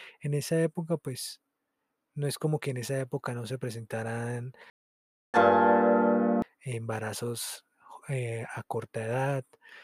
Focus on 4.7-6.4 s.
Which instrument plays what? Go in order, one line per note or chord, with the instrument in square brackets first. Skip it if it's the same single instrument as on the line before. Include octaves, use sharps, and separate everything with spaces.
[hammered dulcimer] G2 A#2 G#5 A5